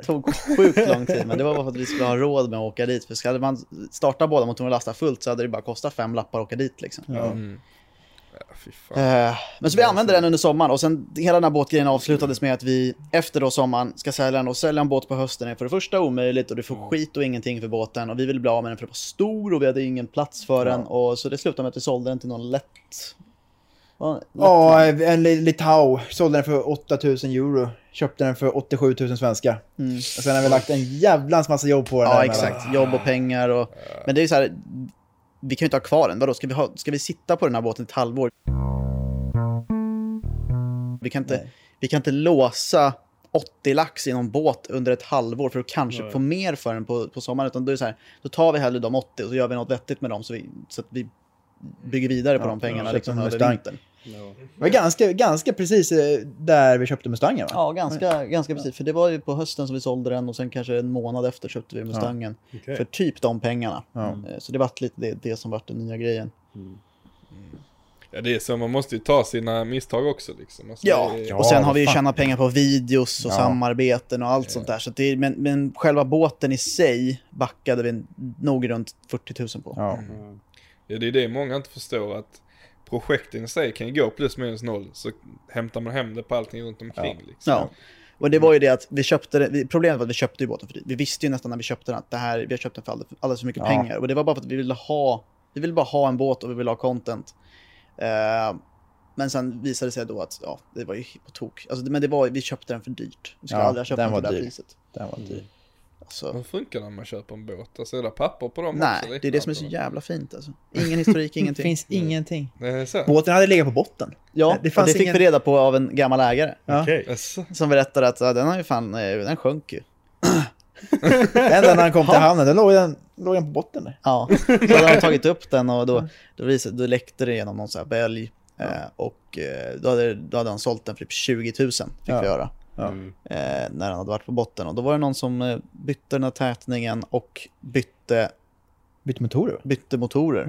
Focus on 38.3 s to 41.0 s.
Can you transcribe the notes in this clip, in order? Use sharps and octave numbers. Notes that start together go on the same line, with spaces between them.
C2
A#2
A3
D#1
B2